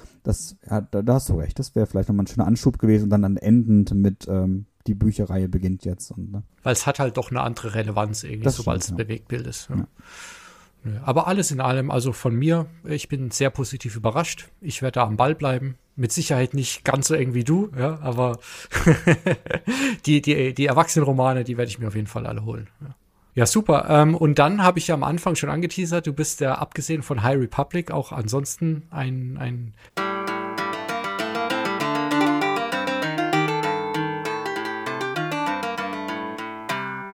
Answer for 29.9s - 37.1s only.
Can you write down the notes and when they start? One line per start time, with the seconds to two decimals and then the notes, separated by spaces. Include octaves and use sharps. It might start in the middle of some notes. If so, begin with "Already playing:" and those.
29.97 A2 G3
30.27 A2
30.58 G2 G3
30.73 A3
30.88 G2 A#3
31.04 G3
31.19 A2 A3
31.35 A#3
31.50 A2 C4
31.65 G3
31.80 D3 A3
31.95 A#3
32.11 D3 D4
32.21 G4
32.26 F4
32.41 G2 G4
32.56 A#3
32.72 G2 C4
32.87 C4
33.02 D#3 D#4
33.18 F4
33.33 D#3 G4
33.48 A4
33.63 G2 A4
33.94 D#3
34.25 A2 A4
34.46 G4
34.56 A2
34.65 G4
34.86 C3 A4
35.01 G4
35.16 D#3 F4
35.31 D4
35.46 G2 C4
35.63 A#3
35.78 G2 A#3
35.93 A3
36.08 A2
36.38 A2
36.69 C3 G3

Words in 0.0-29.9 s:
Das, ja, da, da hast du recht. Das wäre vielleicht nochmal ein schöner Anschub gewesen und dann, dann endend mit ähm, die Bücherreihe beginnt jetzt. Und, ne? Weil es hat halt doch eine andere Relevanz irgendwie, sobald es ja. Bewegtbild ist. Ja. Ja. Aber alles in allem, also von mir, ich bin sehr positiv überrascht. Ich werde da am Ball bleiben. Mit Sicherheit nicht ganz so eng wie du, ja, aber die, die, die Erwachsenenromane, die werde ich mir auf jeden Fall alle holen. Ja. Ja, super. Ähm, und dann habe ich ja am Anfang schon angeteasert, du bist ja abgesehen von High Republic auch ansonsten ein, ein